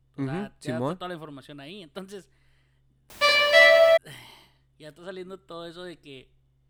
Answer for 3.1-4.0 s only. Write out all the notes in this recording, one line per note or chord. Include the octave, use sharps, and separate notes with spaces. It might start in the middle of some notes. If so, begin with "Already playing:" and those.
D5
E5